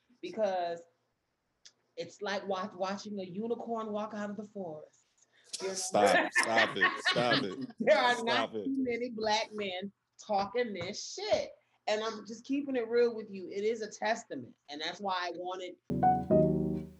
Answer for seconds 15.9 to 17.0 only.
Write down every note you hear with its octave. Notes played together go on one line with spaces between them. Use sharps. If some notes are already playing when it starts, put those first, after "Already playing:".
Already playing: E2 C#3 F#3
F#5
D#2 D#3 F#3 D#5